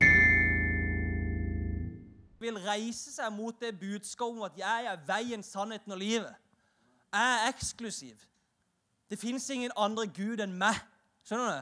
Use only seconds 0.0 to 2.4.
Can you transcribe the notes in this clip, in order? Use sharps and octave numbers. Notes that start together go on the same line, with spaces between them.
A1 E2 G2 A6 C7 C#7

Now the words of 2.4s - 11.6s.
vil reise seg mot det budskapet om at 'jeg er veien, sannheten og livet'. Jeg er eksklusiv. Det fins ingen andre Gud enn meg. Skjønner